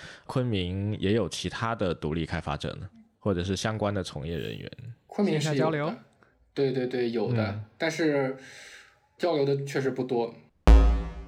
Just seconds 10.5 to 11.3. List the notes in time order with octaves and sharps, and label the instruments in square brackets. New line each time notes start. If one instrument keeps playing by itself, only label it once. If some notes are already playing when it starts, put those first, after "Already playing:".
[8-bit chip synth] A1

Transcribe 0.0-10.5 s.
昆明也有其他的独立开发者呢？或者是相关的从业人员？昆明是交流？对对对，有的，但是交流的确实不多。